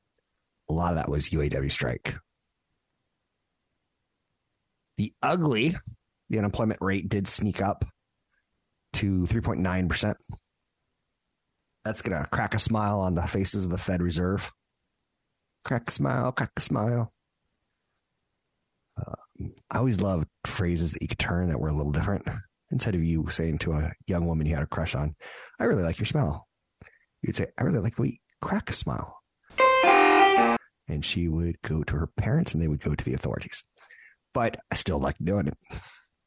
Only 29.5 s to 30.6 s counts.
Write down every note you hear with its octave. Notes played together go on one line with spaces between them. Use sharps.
C5
F4 G4
G4
A#2